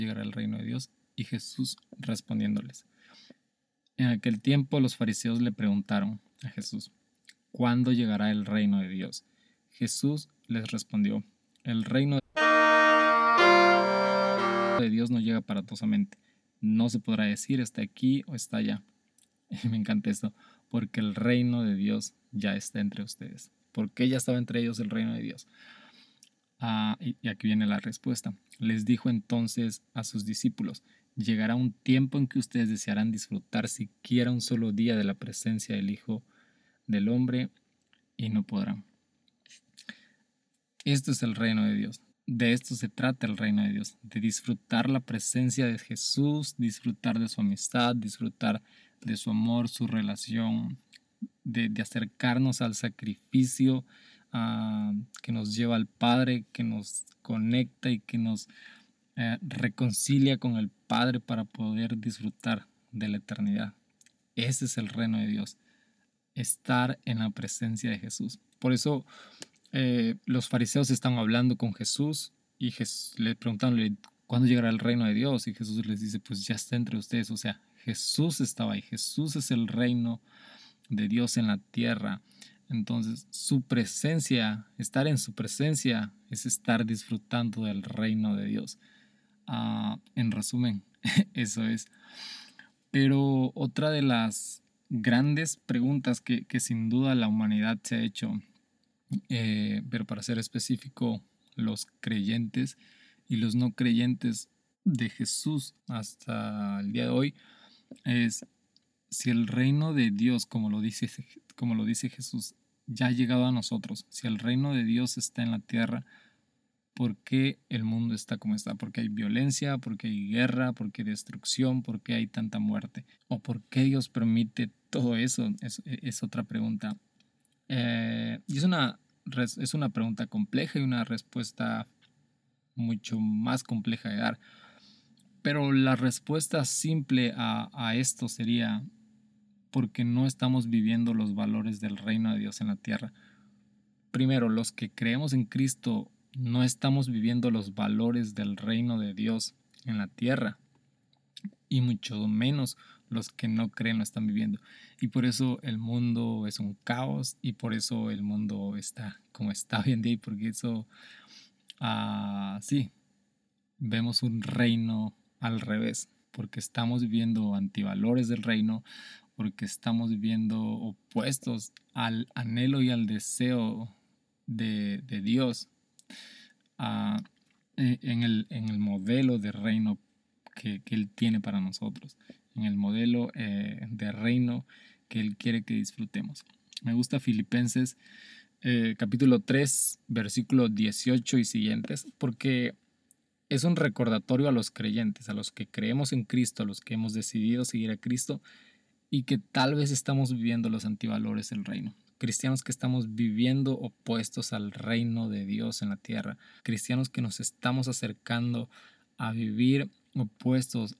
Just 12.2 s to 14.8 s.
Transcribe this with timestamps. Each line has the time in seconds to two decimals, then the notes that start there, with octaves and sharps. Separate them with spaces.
12.37 D#3 A#3 D#4
13.37 C3 G3 A#3 F4
14.36 A#2 G3 A#3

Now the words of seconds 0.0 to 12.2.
llegará el reino de Dios, y Jesús respondiéndoles. En aquel tiempo los fariseos le preguntaron a Jesús, ¿cuándo llegará el reino de Dios? Jesús les respondió, el reino